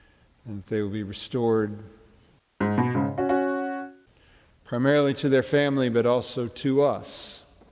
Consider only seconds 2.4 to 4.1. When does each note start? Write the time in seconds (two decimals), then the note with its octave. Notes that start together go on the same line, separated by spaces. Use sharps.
2.60 G#2
2.78 B2
2.95 G#2 C#3
3.18 C#4 F#4
3.29 C#4 F#4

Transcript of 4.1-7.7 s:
primarily to their family, but also to us